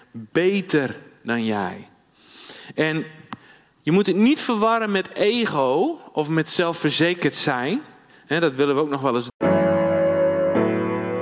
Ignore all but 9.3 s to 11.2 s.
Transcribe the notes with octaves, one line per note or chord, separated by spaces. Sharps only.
G1 F#2 E3 A3 C#5
A2 F#3 B3 E4 A4 B4